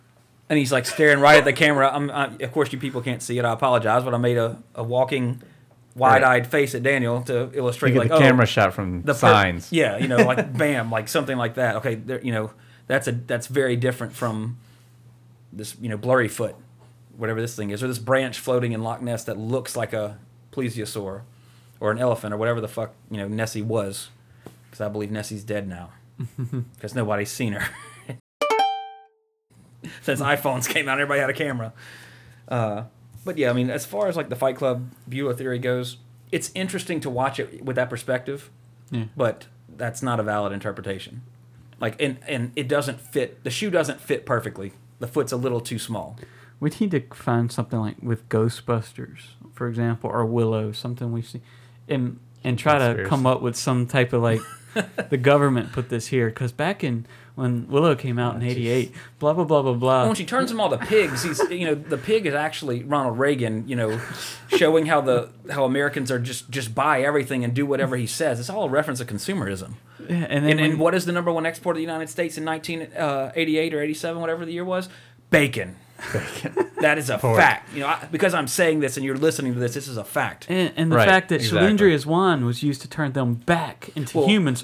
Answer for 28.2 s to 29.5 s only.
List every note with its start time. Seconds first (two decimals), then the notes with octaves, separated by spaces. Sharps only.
28.41 D5
28.50 A4
28.59 G5